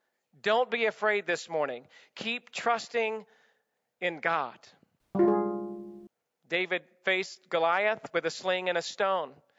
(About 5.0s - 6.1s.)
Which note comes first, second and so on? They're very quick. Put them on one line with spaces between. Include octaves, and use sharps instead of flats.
G3 F4 G#3 G#4